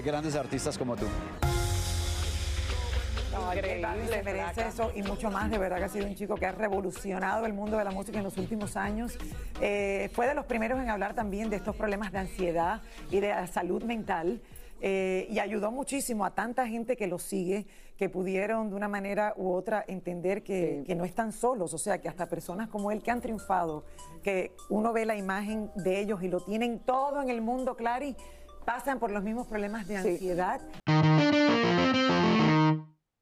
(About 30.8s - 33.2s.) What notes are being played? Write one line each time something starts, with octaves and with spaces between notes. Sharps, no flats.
D#3
D#3
D4
D4
A#3
F3
C4
C4
F3
A3
D#3